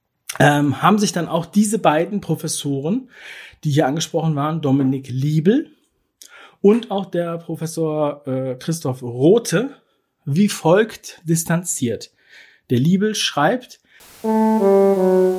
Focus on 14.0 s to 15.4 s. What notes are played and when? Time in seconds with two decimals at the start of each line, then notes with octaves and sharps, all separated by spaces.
14.24 A3
14.60 G3
14.96 F#3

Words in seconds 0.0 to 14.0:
ähm, haben sich dann auch diese beiden Professoren, die hier angesprochen waren, Dominik Liebel und auch der Professor äh, Christoph Rote, wie folgt distanziert. Der Liebel schreibt,